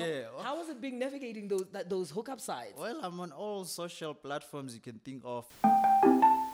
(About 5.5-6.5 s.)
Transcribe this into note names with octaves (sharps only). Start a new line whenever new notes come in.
A3 G5
G5
C4 E4 G4 G#5
A5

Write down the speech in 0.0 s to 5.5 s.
Yeah. How was it being navigating those that, those hookup sites? Well, I'm on all social platforms you can think of.